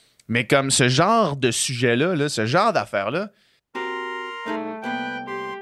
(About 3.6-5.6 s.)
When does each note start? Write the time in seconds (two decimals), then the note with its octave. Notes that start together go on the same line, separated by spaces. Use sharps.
3.75 C4 F#4 G4 A#4 A#5 C6
4.46 C2 A3 D#4 G#4
4.83 C2 A#3 B3 B4 G5 F#6
5.27 G4 C6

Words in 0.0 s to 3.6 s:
Mais comme ce genre de sujet-là, là, ce genre d'affaires-là,